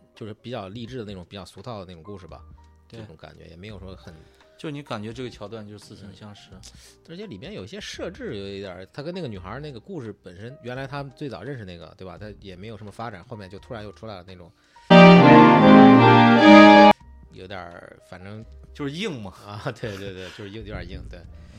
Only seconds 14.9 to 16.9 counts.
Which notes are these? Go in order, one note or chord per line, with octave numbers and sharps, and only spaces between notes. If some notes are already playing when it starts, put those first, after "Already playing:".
Already playing: F3 A#3 D#4 G4 D5
C3 D#3 A#3 D4 F4
A#2 G#3 C4 G4
A#3 D4 G4
G#3 D#4 G#4 D5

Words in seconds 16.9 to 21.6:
有点儿反正就是硬嘛，啊，对对对，就是有有点硬，对。